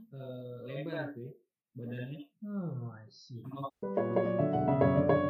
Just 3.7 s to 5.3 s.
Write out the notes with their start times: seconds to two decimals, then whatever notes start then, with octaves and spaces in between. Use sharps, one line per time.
3.82 G3 B4
3.97 A#2 C#5
4.11 F#3
4.16 C#5
4.25 F#3 D5
4.39 D3 E5
4.53 E1 F#5
4.68 C#3 E5
4.81 F#2 C#5
4.95 D3 D5
5.09 D3 C#5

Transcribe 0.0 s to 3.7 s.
Eh, lebar sih badannya. Oh I see. Sama